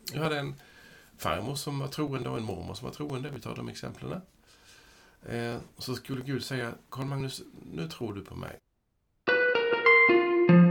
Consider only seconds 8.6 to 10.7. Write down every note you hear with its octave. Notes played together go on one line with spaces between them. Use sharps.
B4
A#4
A#4
C6
F4
F3